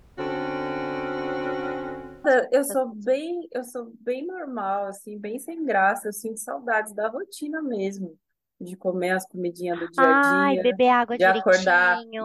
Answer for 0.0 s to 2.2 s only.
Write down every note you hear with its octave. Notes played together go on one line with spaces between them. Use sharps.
D3 C4 C#4 F#4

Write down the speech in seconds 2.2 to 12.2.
saudade. Eu sou bem, eu sou bem normal, assim, bem sem graça. Eu sinto saudades da rotina mesmo, de comer as comidinhas do dia a Ai, dia, beber água de acordar, direitinho.